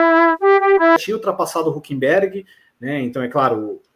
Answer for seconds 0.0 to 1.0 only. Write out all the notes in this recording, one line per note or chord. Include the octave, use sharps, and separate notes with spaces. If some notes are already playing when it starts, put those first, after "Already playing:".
Already playing: E4
G4
G4
E4